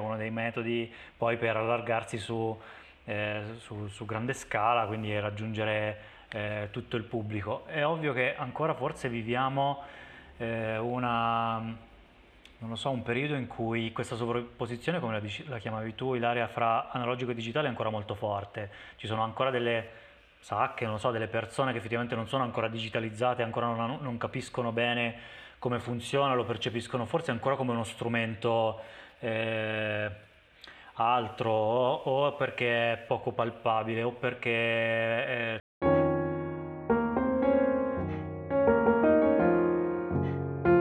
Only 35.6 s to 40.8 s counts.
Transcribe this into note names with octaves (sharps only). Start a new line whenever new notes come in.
F2 D#3 C#4 C#5
A#3 A#4
C4 C5
C#4 C#5
F#2 D#3
C#4 C#5
A#3 A#4
A#3 A#4
D#4 D#5
C#4 C#5
F3 F4
F#2 C#3
F3 F4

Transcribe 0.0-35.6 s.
uno dei metodi poi per allargarsi su, eh, su, su grande scala, quindi raggiungere eh, tutto il pubblico. È ovvio che ancora forse viviamo eh, una, so, un periodo in cui questa sovrapposizione, come la, la chiamavi tu, l'area fra analogico e digitale è ancora molto forte. Ci sono ancora delle sacche, non so, delle persone che effettivamente non sono ancora digitalizzate, ancora non, non capiscono bene come funziona, lo percepiscono forse ancora come uno strumento eh, altro o, perché è poco palpabile o perché eh,